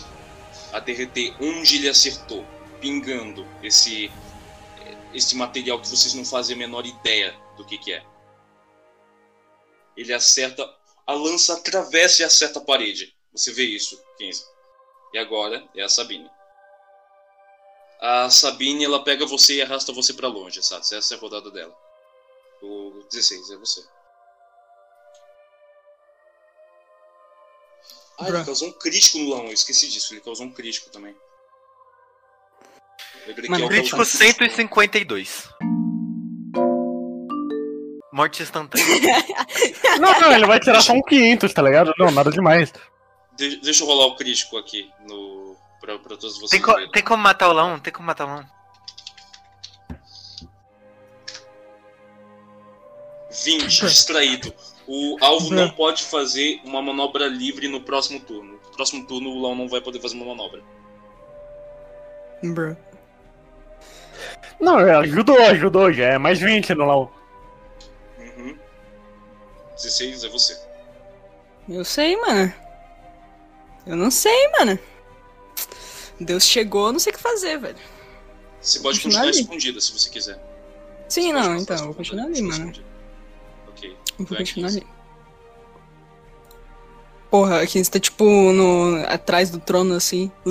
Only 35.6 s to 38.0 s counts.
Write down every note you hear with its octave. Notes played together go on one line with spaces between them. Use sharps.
F3 A3 A#3 D4
B3 F4 C5 D5 F5 B5
D4 D6
A4